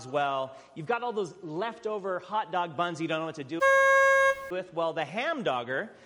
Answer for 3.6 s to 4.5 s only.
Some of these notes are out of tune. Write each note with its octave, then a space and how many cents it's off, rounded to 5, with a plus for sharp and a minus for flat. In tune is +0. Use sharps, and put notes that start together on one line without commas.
C#5 -35